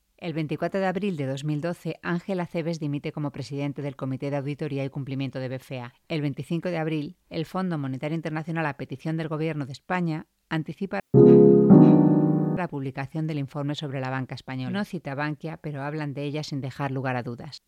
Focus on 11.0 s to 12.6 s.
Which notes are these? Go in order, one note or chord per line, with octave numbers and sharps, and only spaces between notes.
C#3 F3 G#3 B3
D#3 F#3 B3 D4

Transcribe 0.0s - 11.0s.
El 24 de abril de 2012, Ángel Aceves dimite como presidente del Comité de Auditoría y Cumplimiento de BFA. El 25 de abril, el Fondo Monetario Internacional, a petición del Gobierno de España, anticipa